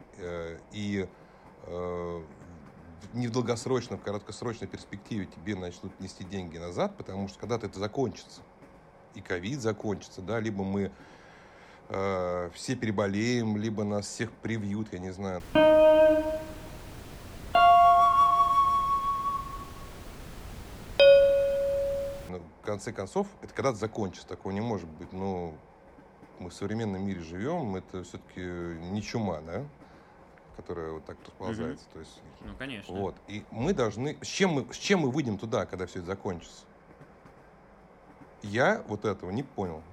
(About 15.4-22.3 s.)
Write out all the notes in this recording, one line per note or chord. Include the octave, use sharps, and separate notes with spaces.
D#4
F5 C#6
C#5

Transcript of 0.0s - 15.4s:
э, и э, не в долгосрочной, в короткосрочной перспективе тебе начнут нести деньги назад, потому что когда-то это закончится. И ковид закончится, да, либо мы э, все переболеем, либо нас всех привьют, я не знаю.